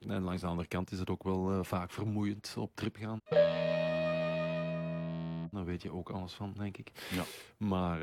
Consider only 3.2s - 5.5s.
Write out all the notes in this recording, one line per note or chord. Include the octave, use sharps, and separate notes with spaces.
E2 A#4 D5 D#5